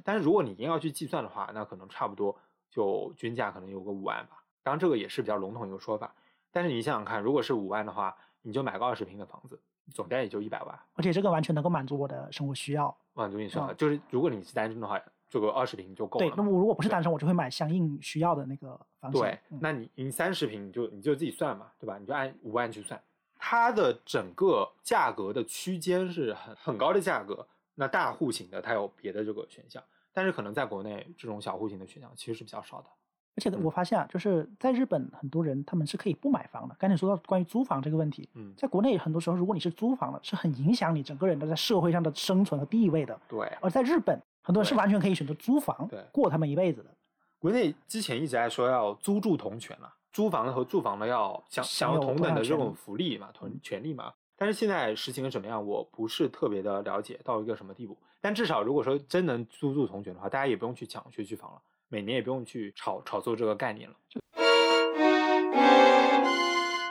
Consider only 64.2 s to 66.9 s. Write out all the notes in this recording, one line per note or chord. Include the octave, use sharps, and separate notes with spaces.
E4 A#4 C#5 F6
D#4 F#4
B3 C#4 D4 G4 C5
F4 C6 F#6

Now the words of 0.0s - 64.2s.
但是如果你硬要去计算的话，那可能差不多就均价可能有个五万吧。当然这个也是比较笼统一个说法。但是你想想看，如果是五万的话，你就买个二十平的房子，总价也就一百万。而且这个完全能够满足我的生活需要。满足你说，嗯就是如果你是单身的话，这个二十平就够了。，对那么我如果不是单身，我就会买相应需要的那个房子。对，嗯那你你三十平你就你就自己算嘛，对吧？你就按五万去算，它的整个价格的区间是很很高的价格。那大户型的它有别的这个选项，但是可能在国内这种小户型的选项其实是比较少的。而且我发现啊，就是在日本很多人他们是可以不买房的。刚才说到关于租房这个问题，嗯在国内很多时候，如果你是租房的，是很影响你整个人的在社会上的生存和地位的。对，而在日本，很多人是完全可以选择租房对过他们一辈子的。国内之前一直在说要租住同权嘛，租房的和住房的要享享有同等的这种福利嘛，同权利嘛。但是现在实行的怎么样，我不是特别的了解到一个什么地步。但至少如果说真能租住同权的话，大家也不用去抢学区房了，每年也不用去炒炒作这个概念了，就？